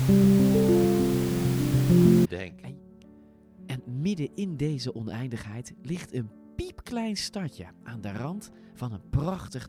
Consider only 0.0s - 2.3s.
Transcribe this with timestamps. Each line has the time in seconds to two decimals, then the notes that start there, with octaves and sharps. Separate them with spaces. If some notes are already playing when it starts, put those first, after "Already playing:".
Already playing: C3
0.09 G3
0.24 G3
0.39 C4
0.55 A4
0.69 F4
0.84 G3
0.99 C4
1.14 C3
1.29 F3
1.45 C3
1.60 D4
1.74 C3
1.90 F3
2.05 A3